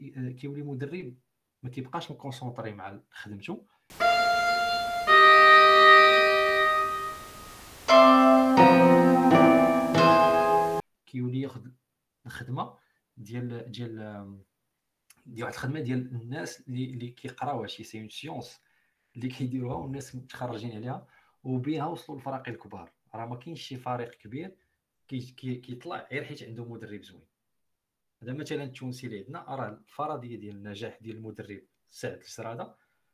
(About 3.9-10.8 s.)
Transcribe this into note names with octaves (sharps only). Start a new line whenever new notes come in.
F5
G4 D#5
C4 D5 E5 C6
F3 B3 C4 A#5
E3 D5
E3 G#4 C5 G#5